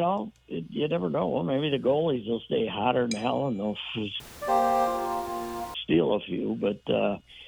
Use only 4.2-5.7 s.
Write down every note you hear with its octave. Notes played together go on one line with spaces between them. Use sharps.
D5
A#3 G4 C5
F4
A#3